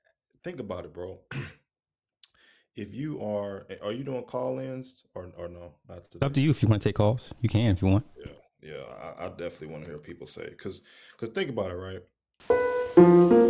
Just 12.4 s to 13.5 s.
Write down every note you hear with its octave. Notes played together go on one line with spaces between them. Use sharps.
B4
F3
A#3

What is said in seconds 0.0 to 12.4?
think about it, bro. if you are are you doing call-ins or or no? Not Up to you if you want to take calls. You can if you want. Yeah, yeah. I, I definitely want to hear people say because because think about it, right?